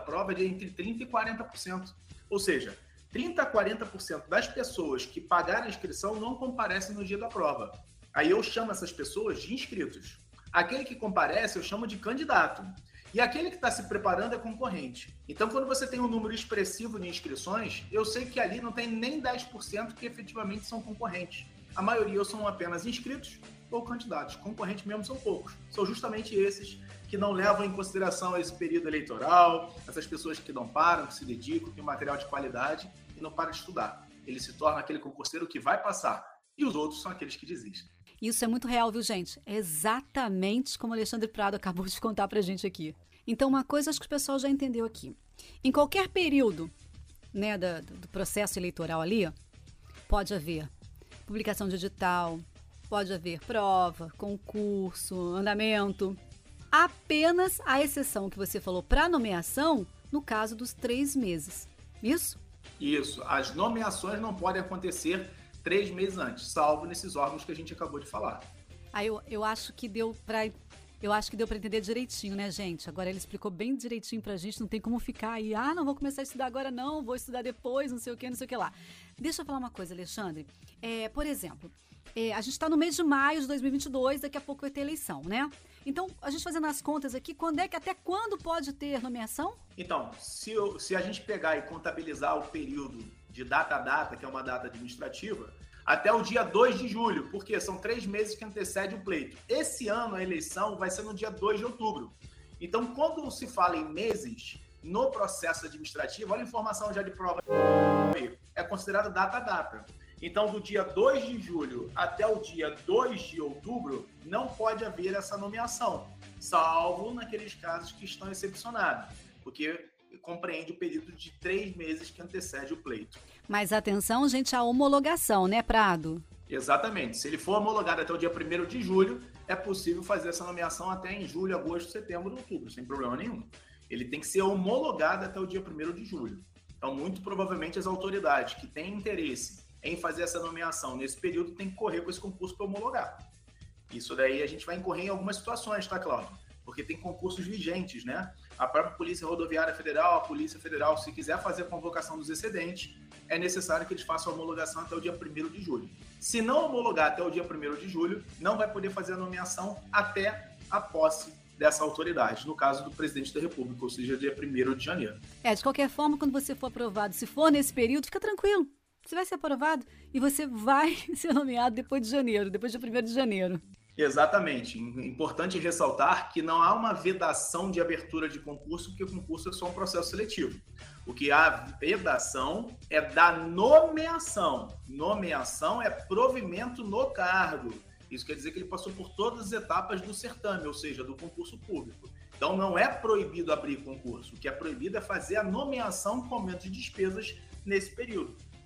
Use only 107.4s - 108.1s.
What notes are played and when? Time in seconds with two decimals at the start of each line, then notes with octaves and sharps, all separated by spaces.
107.49 G2 D#3 G3 G#4 C5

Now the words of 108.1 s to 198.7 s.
aí, é considerado data a data. Então, do dia 2 de julho até o dia 2 de outubro, não pode haver essa nomeação, salvo naqueles casos que estão excepcionados, porque compreende o período de três meses que antecede o pleito. Mas atenção, gente, a homologação, né, Prado? Exatamente. Se ele for homologado até o dia 1 de julho, é possível fazer essa nomeação até em julho, agosto, setembro, outubro, sem problema nenhum. Ele tem que ser homologado até o dia 1 de julho. Então, muito provavelmente as autoridades que têm interesse em fazer essa nomeação nesse período têm que correr com esse concurso para homologar. Isso daí a gente vai incorrer em algumas situações, tá, Cláudio? Porque tem concursos vigentes, né? A própria Polícia Rodoviária Federal, a Polícia Federal, se quiser fazer a convocação dos excedentes, é necessário que eles façam a homologação até o dia 1 de julho. Se não homologar até o dia 1 de julho, não vai poder fazer a nomeação até a posse dessa autoridade, no caso do presidente da República, ou seja, dia 1 de janeiro. É, de qualquer forma, quando você for aprovado, se for nesse período, fica tranquilo. Você vai ser aprovado e você vai ser nomeado depois de janeiro, depois de 1 de janeiro. Exatamente. Importante ressaltar que não há uma vedação de abertura de concurso, porque o concurso é só um processo seletivo. O que há vedação é da nomeação. Nomeação é provimento no cargo. Isso quer dizer que ele passou por todas as etapas do certame, ou seja, do concurso público. Então não é proibido abrir concurso. O que é proibido é fazer a nomeação com aumento de despesas nesse período.